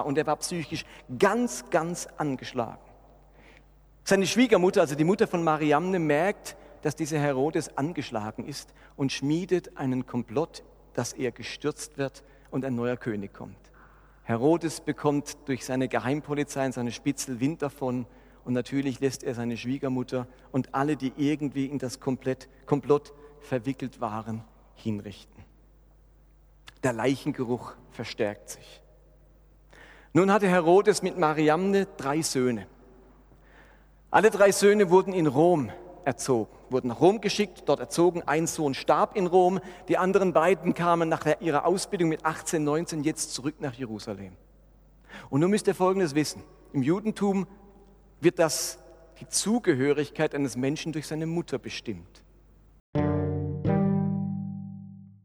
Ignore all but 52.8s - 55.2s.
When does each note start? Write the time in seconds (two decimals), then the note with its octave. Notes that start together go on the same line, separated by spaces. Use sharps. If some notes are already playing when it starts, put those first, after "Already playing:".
52.95 F#2 D3
53.65 G#2 D#3 G3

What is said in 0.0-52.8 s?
Und er war psychisch ganz, ganz angeschlagen. Seine Schwiegermutter, also die Mutter von Mariamne, merkt, dass dieser Herodes angeschlagen ist und schmiedet einen Komplott, dass er gestürzt wird und ein neuer König kommt. Herodes bekommt durch seine Geheimpolizei und seine Spitzel Wind davon und natürlich lässt er seine Schwiegermutter und alle, die irgendwie in das Komplett, Komplott verwickelt waren, hinrichten. Der Leichengeruch verstärkt sich. Nun hatte Herodes mit Mariamne drei Söhne. Alle drei Söhne wurden in Rom erzogen, wurden nach Rom geschickt, dort erzogen. Ein Sohn starb in Rom, die anderen beiden kamen nach ihrer Ausbildung mit 18, 19 jetzt zurück nach Jerusalem. Und nun müsst ihr Folgendes wissen. Im Judentum wird das, die Zugehörigkeit eines Menschen durch seine Mutter bestimmt.